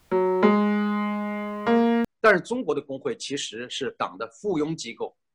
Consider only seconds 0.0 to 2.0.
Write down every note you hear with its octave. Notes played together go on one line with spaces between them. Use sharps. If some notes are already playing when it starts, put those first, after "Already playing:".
F#3
G#3
A#3